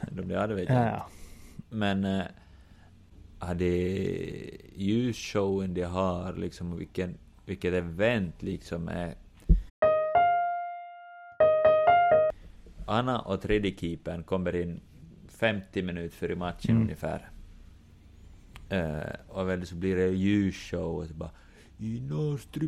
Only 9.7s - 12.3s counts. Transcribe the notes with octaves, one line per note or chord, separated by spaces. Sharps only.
D#5
F5
D#5
D#5
F5
D#5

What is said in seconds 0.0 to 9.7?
De hade vet jag Ja, ja. Men äh, hade ljusshowen de har liksom vilken, vilket event liksom är